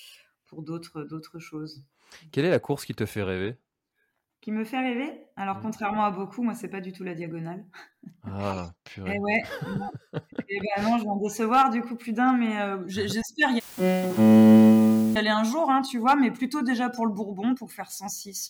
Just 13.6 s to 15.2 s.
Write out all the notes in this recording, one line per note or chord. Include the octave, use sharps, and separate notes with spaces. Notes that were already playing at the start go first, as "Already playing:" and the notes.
F#3
A2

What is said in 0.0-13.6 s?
pour d'autres d'autres choses. Quelle est la course qui te fait rêver? Qui me fait rêver. Alors, mm. contrairement à beaucoup, moi, c'est pas du tout la diagonale. Ah, purée. Et ouais. et ben non, je vais en décevoir du coup plus d'un, mais euh, j'espère y